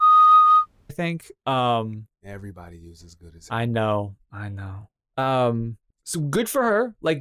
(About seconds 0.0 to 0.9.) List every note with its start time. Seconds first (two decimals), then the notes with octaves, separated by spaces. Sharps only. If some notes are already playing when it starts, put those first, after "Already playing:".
Already playing: D#6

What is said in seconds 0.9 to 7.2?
think. Um, Everybody uses good as hell. I know, I know. Um, so good for her. Like,